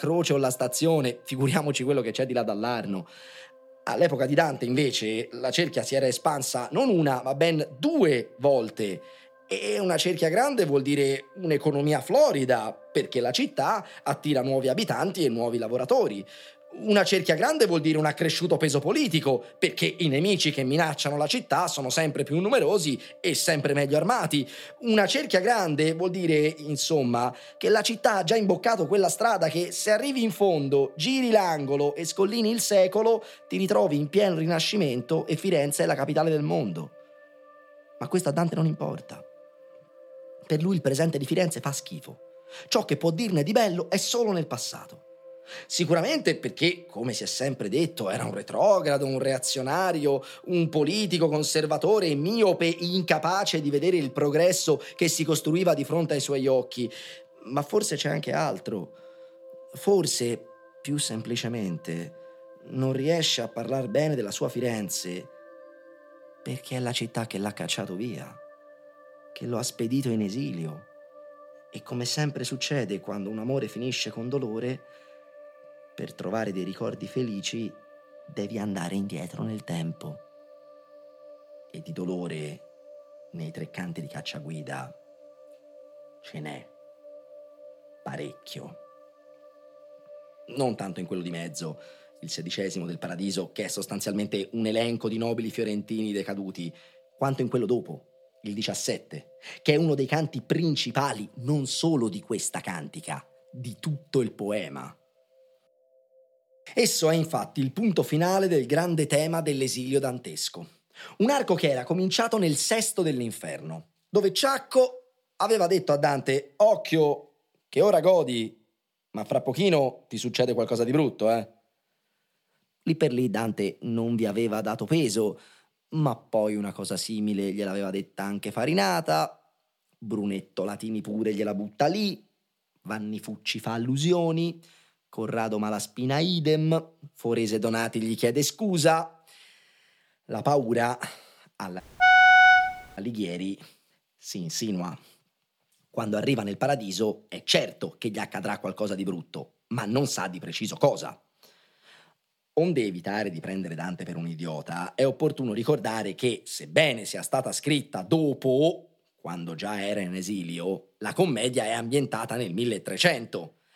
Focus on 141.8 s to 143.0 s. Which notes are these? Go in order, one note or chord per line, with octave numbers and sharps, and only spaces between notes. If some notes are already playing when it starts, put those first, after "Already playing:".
F#5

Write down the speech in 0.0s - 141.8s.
Croce o la stazione, figuriamoci quello che c'è di là dall'Arno. All'epoca di Dante, invece, la cerchia si era espansa non una, ma ben due volte. E una cerchia grande vuol dire un'economia florida, perché la città attira nuovi abitanti e nuovi lavoratori. Una cerchia grande vuol dire un accresciuto peso politico, perché i nemici che minacciano la città sono sempre più numerosi e sempre meglio armati. Una cerchia grande vuol dire, insomma, che la città ha già imboccato quella strada che se arrivi in fondo, giri l'angolo e scollini il secolo, ti ritrovi in pieno rinascimento e Firenze è la capitale del mondo. Ma questo a Dante non importa. Per lui il presente di Firenze fa schifo. Ciò che può dirne di bello è solo nel passato. Sicuramente perché, come si è sempre detto, era un retrogrado, un reazionario, un politico conservatore, miope, incapace di vedere il progresso che si costruiva di fronte ai suoi occhi. Ma forse c'è anche altro. Forse, più semplicemente, non riesce a parlare bene della sua Firenze perché è la città che l'ha cacciato via. che lo ha spedito in esilio. E come sempre succede quando un amore finisce con dolore, per trovare dei ricordi felici devi andare indietro nel tempo. E di dolore nei tre canti di cacciaguida ce n'è parecchio. Non tanto in quello di mezzo, il sedicesimo del paradiso, che è sostanzialmente un elenco di nobili fiorentini decaduti, quanto in quello dopo, il 17, che è uno dei canti principali non solo di questa cantica, di tutto il poema. Esso è infatti il punto finale del grande tema dell'esilio dantesco, un arco che era cominciato nel sesto dell'inferno, dove Ciacco aveva detto a Dante, occhio, che ora godi, ma fra pochino ti succede qualcosa di brutto, eh? Lì per lì Dante non vi aveva dato peso, ma poi una cosa simile gliel'aveva detta anche Farinata, Brunetto Latini pure gliela butta lì, Vanni Fucci fa allusioni, Corrado Malaspina idem, Forese Donati gli chiede scusa. La paura alla